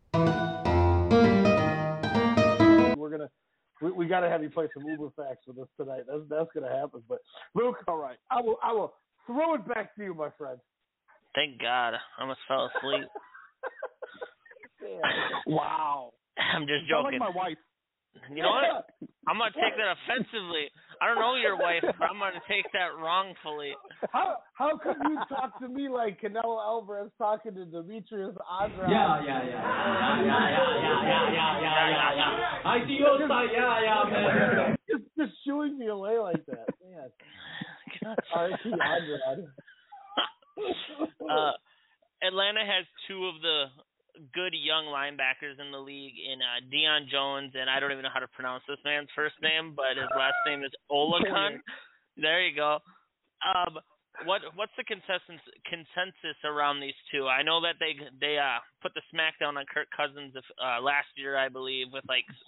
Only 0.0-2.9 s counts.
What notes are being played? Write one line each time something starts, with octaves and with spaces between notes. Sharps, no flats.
E3
F#5
F2
A#3
G3
D#5
D#3
G5
A#3
D#5
E4
B3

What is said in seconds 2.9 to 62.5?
We're gonna. We, we got to have you play some Uber facts with us tonight. That's that's gonna happen. But Luke, All right. I will I will throw it back to you, my friend. Thank God. I almost fell asleep. Wow. I'm just Sound like joking. my wife. You know what? I'm gonna take that offensively. I don't know your wife, but I'm gonna take that wrongfully. How how could you talk to me like Canelo Alvarez talking to Demetrius Andrade? Yeah, yeah, yeah, yeah, yeah, yeah, yeah, yeah, yeah, yeah, yeah. I see your side. Yeah, yeah, man. just just shooing me away like that. Man. R.I.P. Andrade. Uh, Atlanta has two of the good young linebackers in the league in uh, Deion Jones, and I don't even know how to pronounce this man's first name, but his last name is Oluokun. There you go. Um, what what's the consensus consensus around these two? I know that they they uh put the smackdown on Kirk Cousins if, uh, last year, I believe, with like